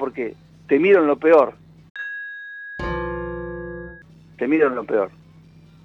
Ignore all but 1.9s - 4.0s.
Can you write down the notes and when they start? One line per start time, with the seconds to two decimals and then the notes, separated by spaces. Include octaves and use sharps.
1.96 G#6
2.79 B1 D#3 F3 F4 B4 D6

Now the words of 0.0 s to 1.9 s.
Porque temieron lo peor,